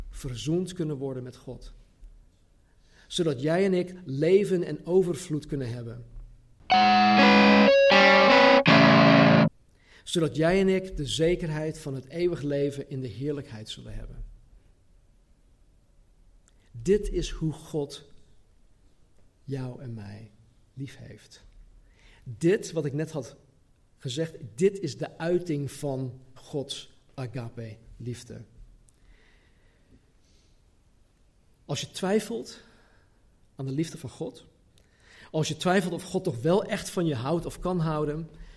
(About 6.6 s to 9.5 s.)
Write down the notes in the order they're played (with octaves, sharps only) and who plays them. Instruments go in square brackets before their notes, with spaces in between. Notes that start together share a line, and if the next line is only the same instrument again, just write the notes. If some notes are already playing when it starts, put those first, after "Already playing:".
[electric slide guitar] G#3 F#5
[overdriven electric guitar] C#4 B4
[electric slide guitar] C#5
[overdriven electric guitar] G3 [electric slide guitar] C#5 G5 G#5
[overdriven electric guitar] C4 B4
[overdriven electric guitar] C#3 G3 [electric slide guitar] E3 A3 E5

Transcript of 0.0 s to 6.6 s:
verzoend kunnen worden met God. Zodat jij en ik leven en overvloed kunnen hebben.